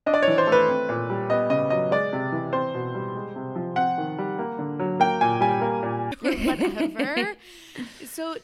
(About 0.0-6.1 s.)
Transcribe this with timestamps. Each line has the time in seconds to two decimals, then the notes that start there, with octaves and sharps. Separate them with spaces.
0.06 D4 D#5
0.14 D5
0.22 C#5
0.28 E3
0.38 C5
0.47 A3
0.52 B4
0.69 C4
0.89 A#2
1.10 G3
1.30 B3 D#5
1.50 C#3 D#5
1.70 F#3 D#5
1.91 G#3 D5
2.13 C3
2.32 E3
2.53 C4 C5
2.74 B2
2.95 G3
3.15 G#3
3.36 C3
3.56 F3
3.76 C4 F#5
3.98 D#3
4.18 G3
4.39 A#3
4.59 D3
4.79 F#3
5.00 A#3 G5
5.21 A#2 G#5
5.41 G3 G#5
5.61 A#3
5.83 A#2